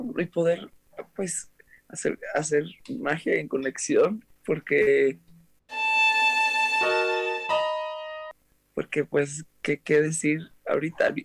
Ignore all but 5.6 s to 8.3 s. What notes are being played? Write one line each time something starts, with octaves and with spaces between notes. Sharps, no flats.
A5
F#4 A#4 D#5
D#5 A#5 B5